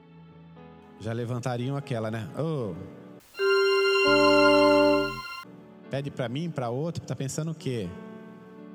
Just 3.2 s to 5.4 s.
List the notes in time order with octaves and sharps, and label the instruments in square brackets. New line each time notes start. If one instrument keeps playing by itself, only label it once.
[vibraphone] G4 [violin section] C6 F6
[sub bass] F1 [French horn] D4